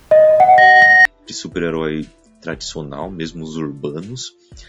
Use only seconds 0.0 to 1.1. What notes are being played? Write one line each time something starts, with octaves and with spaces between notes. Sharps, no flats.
D#5
F#5
A#6
A#6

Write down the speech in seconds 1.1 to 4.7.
de super-herói tradicional, mesmo os urbanos.